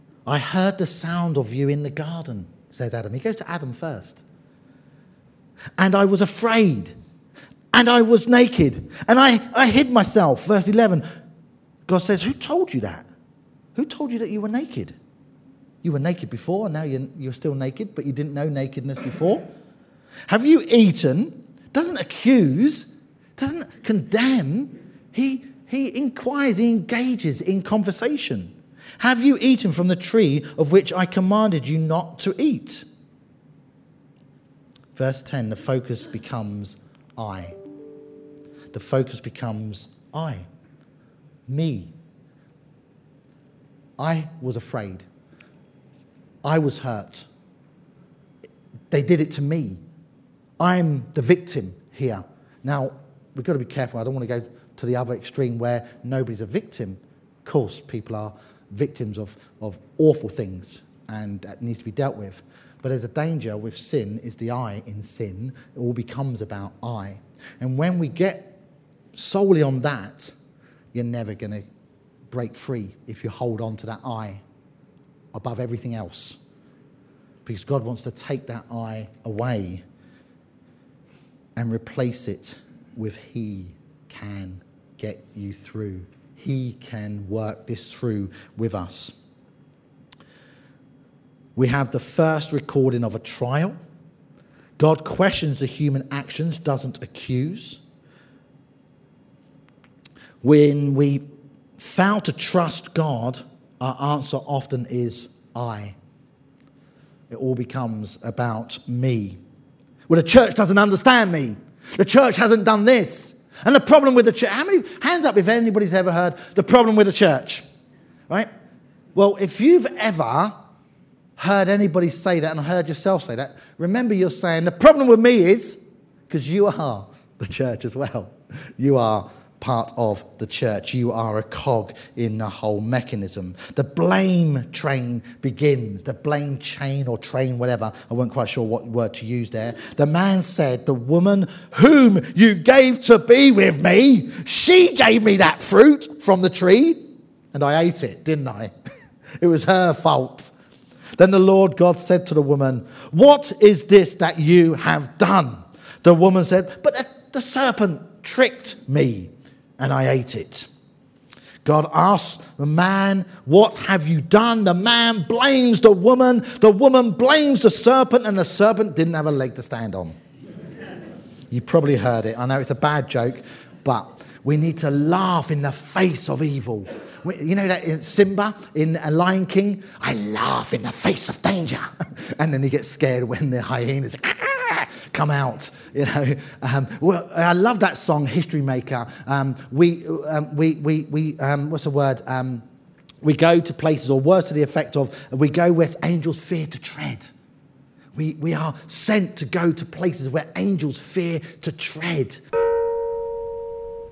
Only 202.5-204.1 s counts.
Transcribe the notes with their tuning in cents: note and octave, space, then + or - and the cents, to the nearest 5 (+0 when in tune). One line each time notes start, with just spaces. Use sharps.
A#4 -15 C#5 +0 A#5 +0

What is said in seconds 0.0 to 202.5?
I heard the sound of you in the garden, says Adam. He goes to Adam first and I was afraid, and I was naked, and I, I hid myself. Verse 11 God says, Who told you that? Who told you that you were naked? You were naked before, and now you're, you're still naked, but you didn't know nakedness before. Have you eaten? Doesn't accuse, doesn't condemn. He, he inquires, he engages in conversation. Have you eaten from the tree of which I commanded you not to eat? Verse 10 the focus becomes I. The focus becomes I. Me. I was afraid. I was hurt. They did it to me. I'm the victim here. Now, we've got to be careful. I don't want to go to the other extreme where nobody's a victim. Of course, people are victims of, of awful things and that needs to be dealt with. But there's a danger with sin is the I in sin. It all becomes about I. And when we get solely on that, you're never going to break free if you hold on to that I above everything else. Because God wants to take that I away and replace it with He can get you through. He can work this through with us. We have the first recording of a trial. God questions the human actions, doesn't accuse. When we fail to trust God, our answer often is I. It all becomes about me. Well, the church doesn't understand me. The church hasn't done this. And the problem with the church, how many, hands up if anybody's ever heard the problem with the church, right? Well, if you've ever heard anybody say that and heard yourself say that, remember you're saying, the problem with me is, because you are the church as well. You are part of the church. You are a cog in the whole mechanism. The blame train begins, the blame chain or train, whatever. I wasn't quite sure what word to use there. The man said, The woman whom you gave to be with me, she gave me that fruit from the tree, and I ate it, didn't I? it was her fault. Then the Lord God said to the woman, What is this that you have done? The woman said, But the, serpent tricked me and I ate it. God asks the man, What have you done? The man blames the woman. The woman blames the serpent, and the serpent didn't have a leg to stand on. You probably heard it. I know it's a bad joke, but we need to laugh in the face of evil. You know that in Simba in A Lion King? I laugh in the face of danger. and then he gets scared when the hyenas come out. You know, um, well, I love that song, History Maker. Um, we, um, we, we, we um, what's the word? Um, we go to places, or words to the effect of, we go where angels fear to tread. We, we are sent to go to places where angels fear to tread.